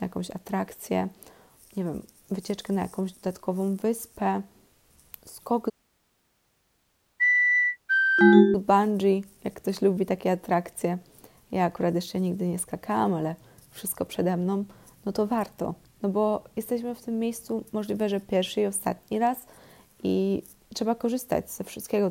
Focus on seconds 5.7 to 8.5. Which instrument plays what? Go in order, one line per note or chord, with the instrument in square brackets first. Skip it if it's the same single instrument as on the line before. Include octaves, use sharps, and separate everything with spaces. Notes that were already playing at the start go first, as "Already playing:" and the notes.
[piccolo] B6
G6
[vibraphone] G#3 F4
G4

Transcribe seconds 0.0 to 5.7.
jakąś atrakcję, nie wiem, wycieczkę na jakąś dodatkową wyspę, skok